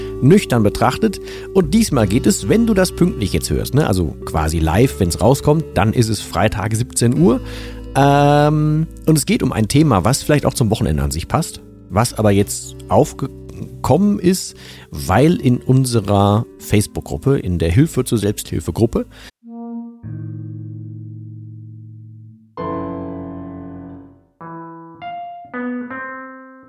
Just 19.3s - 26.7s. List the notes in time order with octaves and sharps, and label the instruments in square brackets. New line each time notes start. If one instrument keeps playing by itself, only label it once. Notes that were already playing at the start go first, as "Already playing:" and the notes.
[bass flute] A#3
[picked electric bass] A2 D#3
[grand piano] F1 F#2 E4 A4 B4 C6
[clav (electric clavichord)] E3
F5
B3
C4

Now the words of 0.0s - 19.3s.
Nüchtern betrachtet. Und diesmal geht es, wenn du das pünktlich jetzt hörst, ne? also quasi live, wenn es rauskommt, dann ist es Freitag 17 Uhr. Ähm, und es geht um ein Thema, was vielleicht auch zum Wochenende an sich passt, was aber jetzt aufgekommen ist, weil in unserer Facebook-Gruppe, in der Hilfe zur Selbsthilfegruppe,